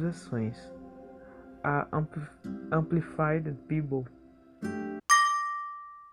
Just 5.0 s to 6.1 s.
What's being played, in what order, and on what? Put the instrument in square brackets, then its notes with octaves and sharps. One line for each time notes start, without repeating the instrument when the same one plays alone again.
[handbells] D6 A#6